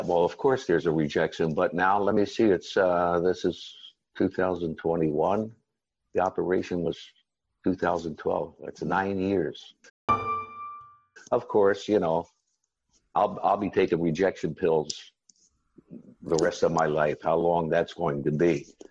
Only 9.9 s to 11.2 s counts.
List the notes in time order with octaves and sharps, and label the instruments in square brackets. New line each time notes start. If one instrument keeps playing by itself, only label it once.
[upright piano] D6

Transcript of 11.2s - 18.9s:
Of course, you know, I'll I'll be taking rejection pills the rest of my life. How long that's going to be,